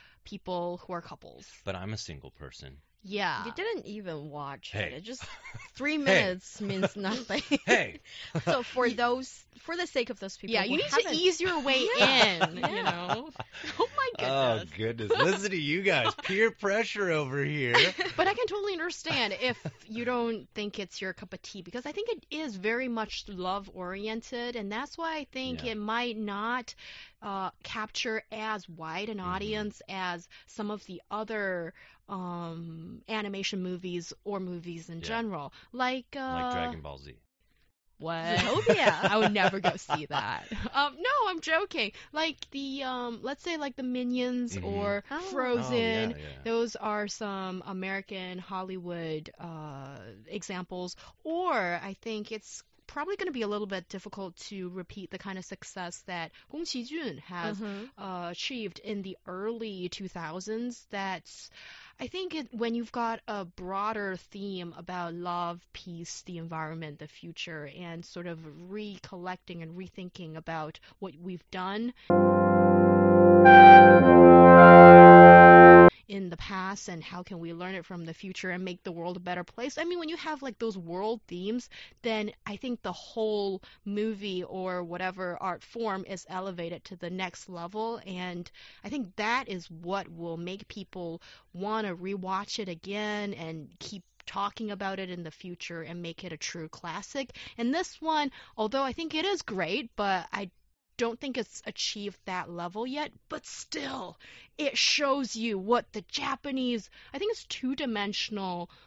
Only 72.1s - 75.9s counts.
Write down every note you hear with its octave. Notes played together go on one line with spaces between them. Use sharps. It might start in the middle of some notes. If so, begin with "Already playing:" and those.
Already playing: G2 F3 C4 F4
G5
F2 F3 C4
F5